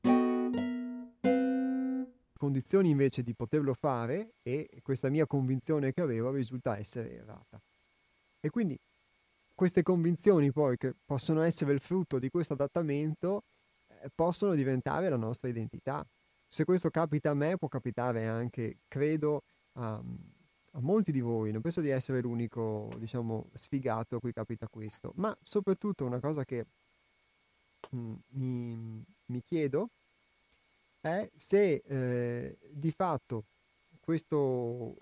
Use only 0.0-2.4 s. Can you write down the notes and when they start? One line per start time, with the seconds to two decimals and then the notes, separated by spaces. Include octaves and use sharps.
0.04 B3 F#4 A4 C#5 D#5 G5
0.53 A#4 E5
1.24 C4 B4 F5